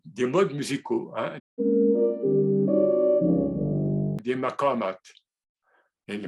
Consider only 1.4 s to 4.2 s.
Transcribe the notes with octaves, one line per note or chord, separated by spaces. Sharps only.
G#3 A#3 C4 C#4 A#4
F4 A#4 D5
D3 G3 C4 D4 G4
C4 D#4 F4 F#4 C#5 D5
G1 C#2 C#3 F3
G1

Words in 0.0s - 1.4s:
des modes musicaux, hein,